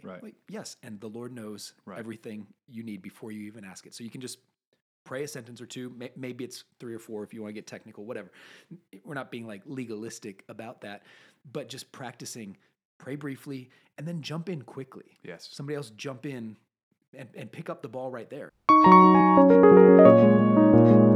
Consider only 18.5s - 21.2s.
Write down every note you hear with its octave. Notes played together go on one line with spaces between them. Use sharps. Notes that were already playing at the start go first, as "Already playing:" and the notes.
D#4 C#6
F#3 A#5
C#6
D#4
G#5
F#3
C#4 C#5
C#4 A#4
G#4
F#3
A#4
C#4
D#5
A#2 C#5
G#3
G#3
D#4
A#2
G#3